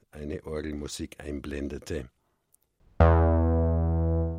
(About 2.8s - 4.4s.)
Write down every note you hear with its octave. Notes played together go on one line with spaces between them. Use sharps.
E2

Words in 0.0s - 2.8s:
eine Orgelmusik einblendete.